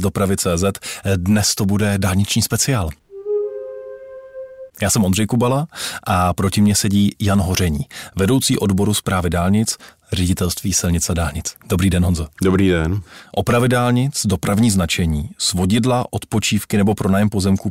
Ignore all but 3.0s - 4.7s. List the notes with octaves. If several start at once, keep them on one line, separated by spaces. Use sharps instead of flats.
G4
G#4
C5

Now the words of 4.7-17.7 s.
Já jsem Ondřej Kubala a proti mně sedí Jan Hoření, vedoucí odboru zprávy dálnic, ředitelství silnice dálnic. Dobrý den, Honzo. Dobrý den. Opravy dálnic, dopravní značení, svodidla, odpočívky nebo pronájem pozemků